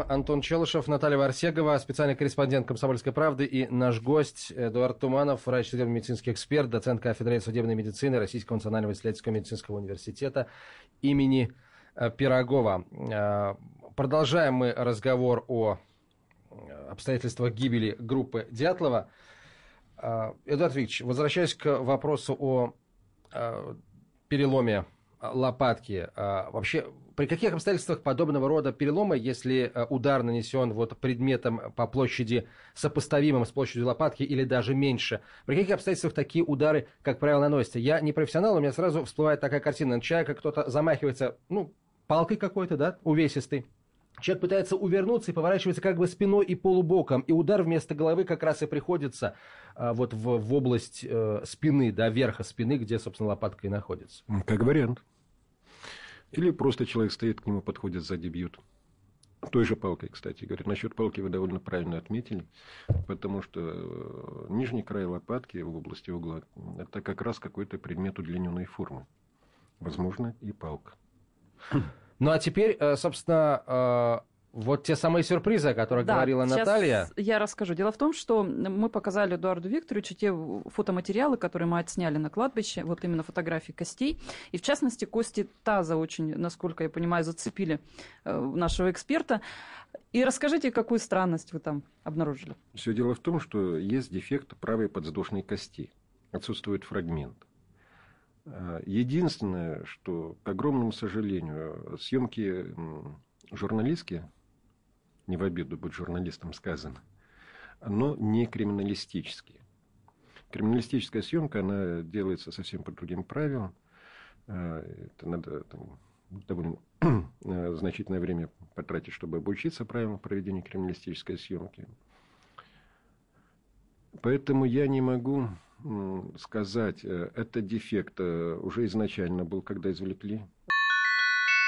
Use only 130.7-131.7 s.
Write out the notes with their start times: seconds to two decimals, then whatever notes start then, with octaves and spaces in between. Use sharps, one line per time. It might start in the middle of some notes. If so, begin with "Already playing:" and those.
Already playing: C#6 A6
130.90 F#6
131.05 B6
131.19 F#6
131.48 F#6 C#7 E7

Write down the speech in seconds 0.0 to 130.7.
Антон Челышев, Наталья Варсегова, специальный корреспондент «Комсомольской правды» и наш гость Эдуард Туманов, врач судебно-медицинский эксперт, доцент кафедры судебной медицины Российского национального исследовательского медицинского университета имени э, Пирогова. Э, продолжаем мы разговор о обстоятельствах гибели группы Дятлова. Эдуард Викторович, возвращаясь к вопросу о переломе лопатки, вообще при каких обстоятельствах подобного рода перелома, если э, удар нанесен вот предметом по площади сопоставимым с площадью лопатки или даже меньше, при каких обстоятельствах такие удары, как правило, наносятся? Я не профессионал, у меня сразу всплывает такая картина. На человека кто-то замахивается, ну, палкой какой-то, да, увесистой. Человек пытается увернуться и поворачивается как бы спиной и полубоком, и удар вместо головы как раз и приходится а, вот в, в область э, спины, да, верха спины, где, собственно, лопатка и находится. Как вариант. Или просто человек стоит к нему, подходит сзади, бьют. Той же палкой, кстати говоря. Насчет палки вы довольно правильно отметили, потому что э, нижний край лопатки в области угла– это как раз какой-то предмет удлиненной формы. Возможно, и палка. Ну, а теперь, э, собственно, э, вот те самые сюрпризы, о которых да, говорила Наталья. Я расскажу. Дело в том, что мы показали Эдуарду Викторовичу те фотоматериалы, которые мы отсняли на кладбище, вот именно фотографии костей. И в частности, кости таза очень, насколько я понимаю, зацепили э, нашего эксперта. И расскажите, какую странность вы там обнаружили. Все дело в том, что есть дефект правой подвздошной кости. Отсутствует фрагмент. Э, единственное, что, к огромному сожалению, съемки журналистские не в обиду быть журналистам сказано, но не криминалистические. Криминалистическая съемка, она делается совсем по другим правилам. А, это надо там, довольно э, значительное время потратить, чтобы обучиться правилам проведения криминалистической съемки. Поэтому я не могу сказать, э, это дефект э, уже изначально был, когда извлекли